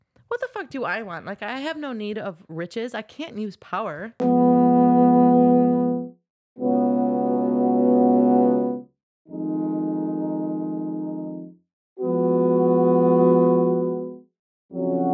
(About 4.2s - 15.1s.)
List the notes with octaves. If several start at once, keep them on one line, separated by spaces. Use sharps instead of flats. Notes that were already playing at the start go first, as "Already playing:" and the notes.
Already playing: F3 G#3 B3
C#2 B2 F#3 B3
F2 D#3 G#3 D#4
F3 G#3 B3 F#4
F2 C#3 F#3 C#4 F#4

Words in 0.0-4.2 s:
what the fuck do I want? Like, I have no need of riches. I can't use power.